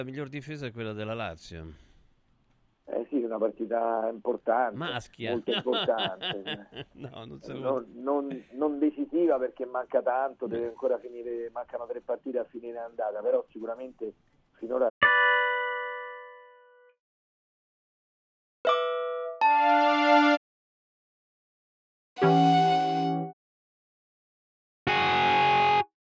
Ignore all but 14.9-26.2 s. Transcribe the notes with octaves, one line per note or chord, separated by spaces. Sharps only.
B4 D5
B4 E5 D6
D4 F5 A5
E3 C#4 G4 F#5
F#4 G#4